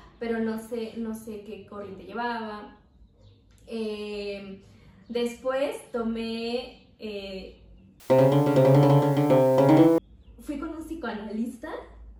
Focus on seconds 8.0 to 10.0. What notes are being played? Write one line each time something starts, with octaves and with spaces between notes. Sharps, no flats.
C3
C#3
D3
C#3
C3
C#3
D3
C#3
D3
C#3
D3
C3
C#3
D#3
E3